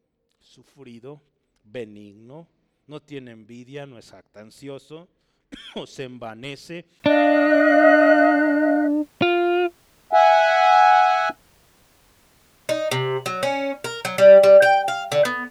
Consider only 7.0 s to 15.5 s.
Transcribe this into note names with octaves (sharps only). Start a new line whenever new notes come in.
D4 D#5 F5 F#6
F4
E5 F#5 G#5
D#4
C3
F#3
C#4
A#4
F#3
G3
G3
G5
F5
D3
B3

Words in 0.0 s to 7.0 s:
Sufrido, benigno, no tiene envidia, no es actancioso, no se envanece,